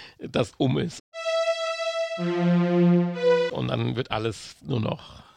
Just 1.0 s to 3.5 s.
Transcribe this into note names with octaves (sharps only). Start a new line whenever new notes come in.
E5
F3
B4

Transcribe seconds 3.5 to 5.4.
Und dann wird alles nur noch.